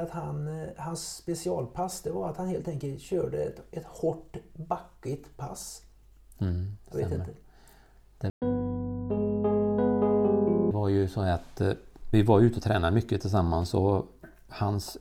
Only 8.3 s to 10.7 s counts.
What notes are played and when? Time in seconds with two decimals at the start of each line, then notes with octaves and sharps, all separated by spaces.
8.42 G1 G2 F3 B3 B4
9.10 G#3 G#4
9.44 G#3 G#4
9.78 B3 B4
10.02 G#3 G#4
10.25 G3 G4
10.47 F3 F4